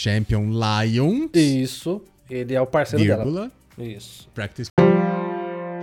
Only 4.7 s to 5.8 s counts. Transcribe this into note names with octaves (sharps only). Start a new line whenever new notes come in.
F3 G3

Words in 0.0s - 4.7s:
Champion Lion, Isso. Ele é o parceiro dela. vírgula, Isso. practice